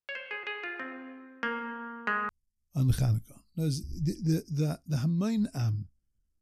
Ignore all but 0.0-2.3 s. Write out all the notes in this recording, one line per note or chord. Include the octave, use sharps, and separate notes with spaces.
C#5
C5
G#4
G#4
F4
C4
A#3
G#3